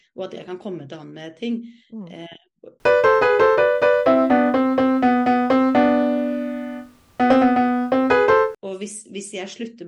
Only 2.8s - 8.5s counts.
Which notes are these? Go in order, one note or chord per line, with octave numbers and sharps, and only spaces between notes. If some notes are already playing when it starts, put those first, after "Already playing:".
B4 D5
A4 C5
G#4 B4
A4 C5
B4 D5
B4 D5
C4 E4
B3 D4
C4
C4
B3
B3
C4
B3 D4
B3
C4
B3
B3
C4
G#4 B4
A4 C5